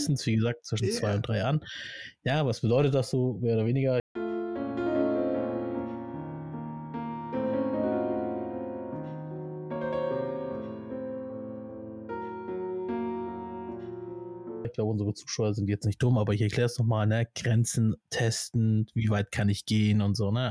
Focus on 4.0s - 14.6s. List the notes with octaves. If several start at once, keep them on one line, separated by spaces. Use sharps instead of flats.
A3 F4
A#2 C#4
F4
D#4
A3 C#4
C4
A#2 C#4
C4
A#3 C#4
D#3
A#3
A#3
A2 C4
C#4
A2 D#4
F#4
F4
A2 F#4
C4
D#3
F#3
A#3 C#5
C5
C#5
C3
A2
C4
A2
A2
F#3 A#4
F#3
A#3
F#3
A#2
F3
A#2 A4